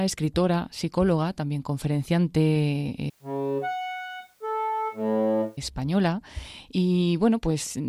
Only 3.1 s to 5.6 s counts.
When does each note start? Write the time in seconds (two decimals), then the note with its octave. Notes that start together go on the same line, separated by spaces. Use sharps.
3.23 C#3
3.63 F#5
4.43 A4
4.93 A2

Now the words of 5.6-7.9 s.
española y bueno, pues